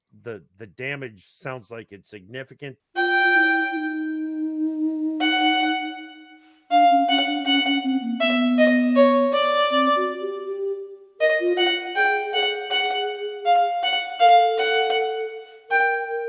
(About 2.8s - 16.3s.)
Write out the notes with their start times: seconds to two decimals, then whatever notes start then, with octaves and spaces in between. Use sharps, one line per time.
2.96 F4 G5
3.34 E4
3.72 E4
3.76 D#4
5.20 F#5
6.71 D4 F5
6.90 C#4
7.08 C#4 F#5
7.26 D4
7.46 C#4 F#5
7.65 C#4
7.83 C4
8.02 A#3
8.21 B3 E5
8.58 D#5
8.96 C#5
9.33 D5
9.71 C4
9.96 F#4
10.21 G4
10.46 G4
11.20 A#4 D#5
11.40 F4
11.57 F4 F#5
11.96 G#4 G5
12.33 A4 F#5
12.37 G#4
12.71 F#5
13.45 F5
13.83 F#5
14.20 A#4 F5
14.24 A4
14.58 F#5
15.70 A#4 G5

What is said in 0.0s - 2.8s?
the the damage sounds like it's significant.